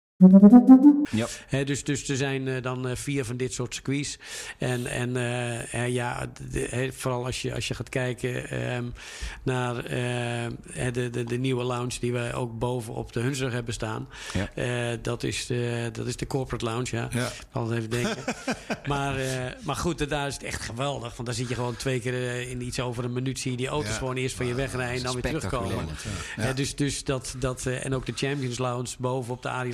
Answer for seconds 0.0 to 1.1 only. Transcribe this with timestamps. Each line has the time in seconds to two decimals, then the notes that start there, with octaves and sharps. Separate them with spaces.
0.21 F#3
0.32 G3
0.41 G#3
0.51 B3
0.68 C4
0.83 D4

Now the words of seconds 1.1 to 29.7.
Ja. Hè, dus, dus er zijn dan eh, vier van dit soort circuits. En, en ja, de- vooral als je, als je gaat kijken ehm, naar de, de, de nieuwe lounge die wij ook boven op de Hunsrug hebben staan. Ja. Eh, dat, is de, dat is de corporate lounge, ja. Ja. Het even denken. maar, eh, maar goed, daar is het echt geweldig. Want dan zit je gewoon twee keer eh, in iets over een minuut... zie je die auto's Ja. gewoon eerst van je wegrijden en dan weer terugkomen. Eh, dus dus dat, dat, eh, en ook de Champions Lounge boven op de Arie